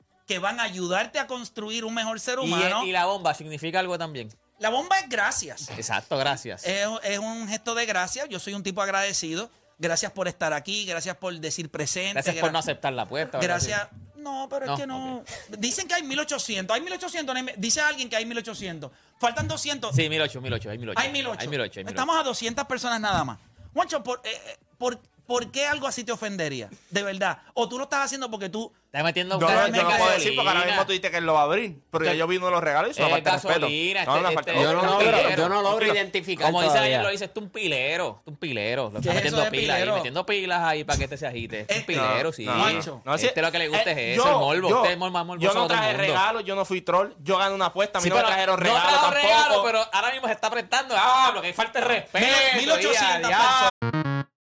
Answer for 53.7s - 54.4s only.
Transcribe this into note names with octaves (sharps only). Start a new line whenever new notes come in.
A#2
D#3
C#3